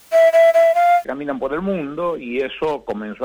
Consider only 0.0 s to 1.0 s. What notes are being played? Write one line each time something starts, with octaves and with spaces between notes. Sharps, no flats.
E5
E5
E5
F5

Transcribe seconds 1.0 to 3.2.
caminan por el mundo y eso comenzó